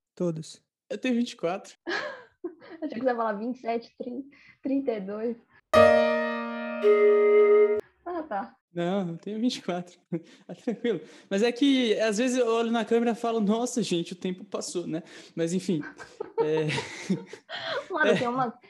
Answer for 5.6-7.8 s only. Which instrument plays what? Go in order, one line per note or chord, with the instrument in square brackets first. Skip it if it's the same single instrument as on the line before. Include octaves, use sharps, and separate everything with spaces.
[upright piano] A#3 D5 D#5
[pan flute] G#4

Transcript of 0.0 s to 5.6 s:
Todos. Eu tenho 24. Achei que você ia falar 27, 30, 32.